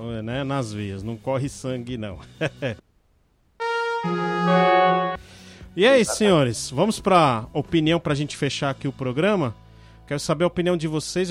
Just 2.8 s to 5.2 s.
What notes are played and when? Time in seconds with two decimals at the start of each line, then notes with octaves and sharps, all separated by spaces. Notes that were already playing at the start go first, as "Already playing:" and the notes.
3.60 A#4
4.04 F3 G#4
4.48 F#4 C#5